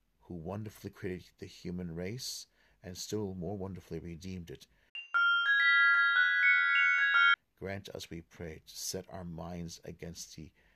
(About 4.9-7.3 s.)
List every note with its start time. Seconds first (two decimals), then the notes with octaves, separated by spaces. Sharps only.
4.95 F7
5.14 F6
5.46 G#6
5.60 B6
5.94 G#6
6.16 F#6
6.43 C#7
6.75 F7
6.98 G#6
7.14 F6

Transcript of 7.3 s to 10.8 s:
grant us, we pray, to set our minds against the